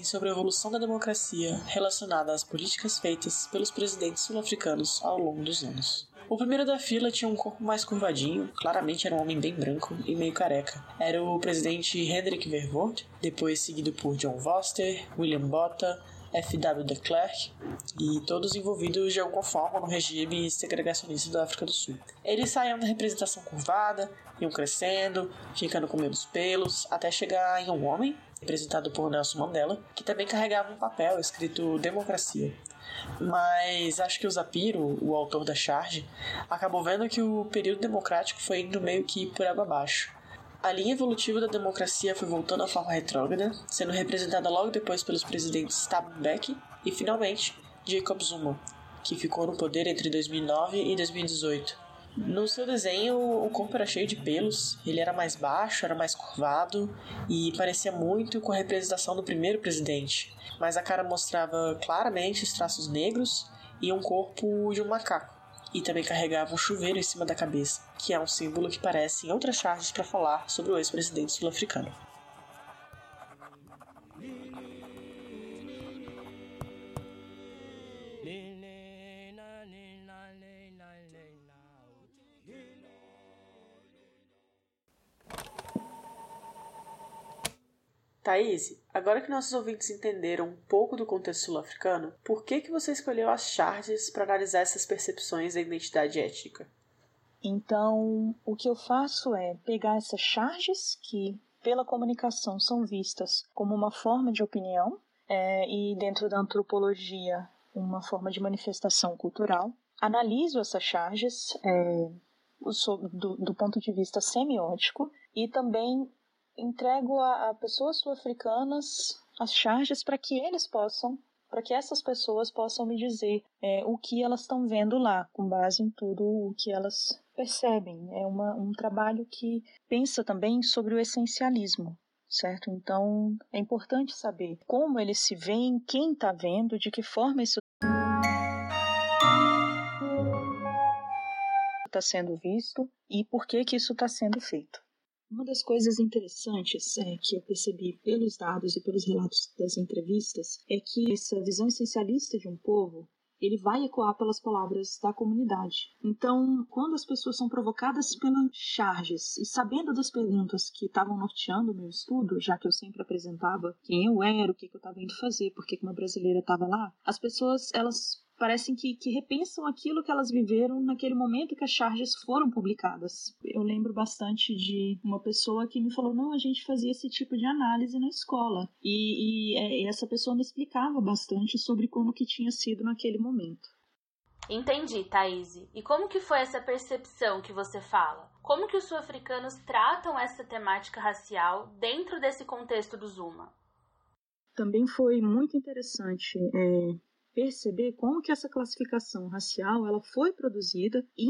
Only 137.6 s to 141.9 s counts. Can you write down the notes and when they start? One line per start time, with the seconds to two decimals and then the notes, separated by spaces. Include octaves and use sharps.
137.82 F#2 G#3 A3 C#4 G#6
138.23 F5 B6 C#7
138.70 D#5 A#5
139.20 B2 D4 F5 B5 D6 E6
140.01 C#4
140.17 G#2
140.33 C#6
140.51 C#5
140.65 G#5
141.08 G5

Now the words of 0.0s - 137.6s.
sobre a evolução da democracia relacionada às políticas feitas pelos presidentes sul-africanos ao longo dos anos. O primeiro da fila tinha um corpo mais curvadinho, claramente era um homem bem branco e meio careca. Era o presidente Hendrik Verwoerd, depois seguido por John Vorster, William Botha, F.W. de Klerk e todos envolvidos de alguma forma no regime segregacionista da África do Sul. Eles saíam da representação curvada, iam crescendo, ficando com menos pelos, até chegar em um homem, representado por Nelson Mandela, que também carregava um papel escrito Democracia. Mas acho que o Zapiro, o autor da charge, acabou vendo que o período democrático foi indo meio que por água abaixo a linha evolutiva da democracia foi voltando à forma retrógrada, sendo representada logo depois pelos presidentes Mbeki e, finalmente, Jacob Zuma, que ficou no poder entre 2009 e 2018. No seu desenho, o corpo era cheio de pelos, ele era mais baixo, era mais curvado e parecia muito com a representação do primeiro presidente, mas a cara mostrava claramente os traços negros e um corpo de um macaco e também carregava um chuveiro em cima da cabeça, que é um símbolo que aparece em outras charges para falar sobre o ex-presidente sul-africano. Thaís, agora que nossos ouvintes entenderam um pouco do contexto sul-africano, por que, que você escolheu as charges para analisar essas percepções da identidade étnica? Então, o que eu faço é pegar essas charges que, pela comunicação, são vistas como uma forma de opinião, é, e dentro da antropologia, uma forma de manifestação cultural. Analiso essas charges é, do, do ponto de vista semiótico e também entrego a, a pessoas sul-africanas as charges para que eles possam, para que essas pessoas possam me dizer é, o que elas estão vendo lá, com base em tudo o que elas percebem. É uma, um trabalho que pensa também sobre o essencialismo, certo? Então é importante saber como eles se veem, quem está vendo, de que forma isso